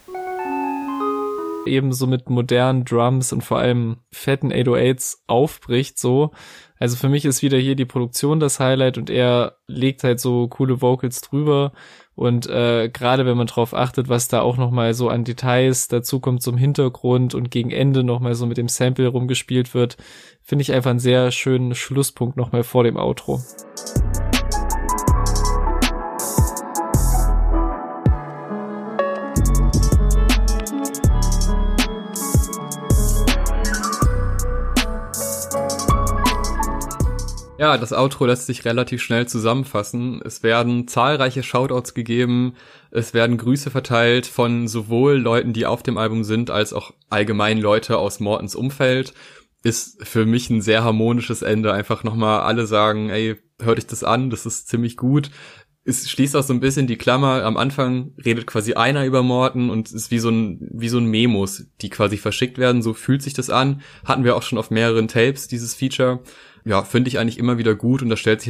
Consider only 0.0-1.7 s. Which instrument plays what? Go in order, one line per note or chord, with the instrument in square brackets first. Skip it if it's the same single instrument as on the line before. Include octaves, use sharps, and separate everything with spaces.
[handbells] F#4
F#5
F#4 F#5
A5
C#4
A5
C#4 G#5
G#5
C#4
C6
G#4 D#6
G#4
E4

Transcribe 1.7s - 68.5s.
eben so mit modernen Drums und vor allem fetten 808s aufbricht so. Also für mich ist wieder hier die Produktion das Highlight und er legt halt so coole Vocals drüber und äh, gerade wenn man drauf achtet, was da auch nochmal so an Details dazu kommt zum Hintergrund und gegen Ende nochmal so mit dem Sample rumgespielt wird, finde ich einfach einen sehr schönen Schlusspunkt nochmal vor dem Outro. Ja, das Outro lässt sich relativ schnell zusammenfassen. Es werden zahlreiche Shoutouts gegeben, es werden Grüße verteilt von sowohl Leuten, die auf dem Album sind, als auch allgemein Leute aus Mortens Umfeld. Ist für mich ein sehr harmonisches Ende. Einfach nochmal alle sagen, ey, hört euch das an, das ist ziemlich gut. Es schließt auch so ein bisschen die Klammer. Am Anfang redet quasi einer über Morten und ist wie so ein, wie so ein Memos, die quasi verschickt werden. So fühlt sich das an. Hatten wir auch schon auf mehreren Tapes, dieses Feature ja, finde ich eigentlich immer wieder gut und da stellt sich